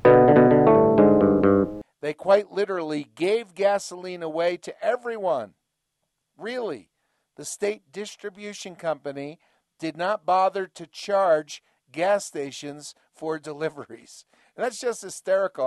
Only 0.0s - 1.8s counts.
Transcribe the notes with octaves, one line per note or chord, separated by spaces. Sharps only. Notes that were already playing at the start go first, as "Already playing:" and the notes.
B2 D3 B3
D3
B2 B3
D3
A2 A3
G2
G#2 D3 G#3
G2
G2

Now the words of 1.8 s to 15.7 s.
they quite literally gave gasoline away to everyone. Really, the state distribution company did not bother to charge gas stations for deliveries. And that's just hysterical.